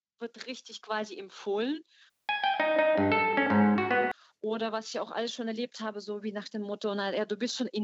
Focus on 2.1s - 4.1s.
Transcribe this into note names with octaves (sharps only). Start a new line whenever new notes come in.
G#5
G5
D#4
D#4
G2
A4
C#4
G#2
F#4
B3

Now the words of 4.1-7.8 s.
Oder was ich auch alles schon erlebt habe, so wie nach dem Motto, na, ja, du bist schon in